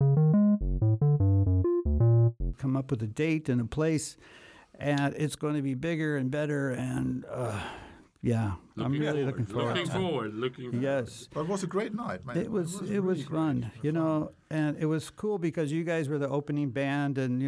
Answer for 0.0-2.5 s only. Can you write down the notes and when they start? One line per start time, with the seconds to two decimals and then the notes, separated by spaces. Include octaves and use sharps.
0.01 C#3
0.17 D#3
0.33 G#3
0.61 F#1
0.82 A2
1.01 D3
1.20 G2
1.46 F#2
1.64 F4
1.85 D2
2.00 A#2
2.40 F1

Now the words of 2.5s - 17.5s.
to come up with a date and a place, and it's going to be bigger and better, and yeah, I'm really looking forward. Looking to forward. Looking forward. Yes. But it was a great night, man. It was it was, really fun, great. you know, and it was cool because you guys were the opening band, and you